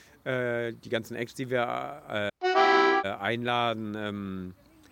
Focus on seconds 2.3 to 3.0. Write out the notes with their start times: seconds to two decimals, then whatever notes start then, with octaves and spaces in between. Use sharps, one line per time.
2.44 F#4
2.55 E4 G4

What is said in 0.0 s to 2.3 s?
äh, die ganzen Acts, die wir äh,